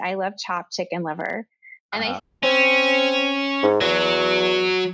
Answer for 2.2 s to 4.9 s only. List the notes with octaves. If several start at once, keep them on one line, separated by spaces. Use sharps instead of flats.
C4 C#4
G#2
E2 F#3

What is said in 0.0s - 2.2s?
I love chopped chicken liver. And uh-huh.